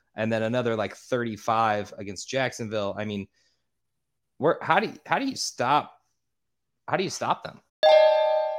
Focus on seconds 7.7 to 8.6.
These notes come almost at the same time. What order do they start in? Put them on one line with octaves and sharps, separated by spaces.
D#5 G5 A5 D5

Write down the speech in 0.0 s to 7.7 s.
and then another like 35 against Jacksonville. I mean, where how do you, how do you stop how do you stop them?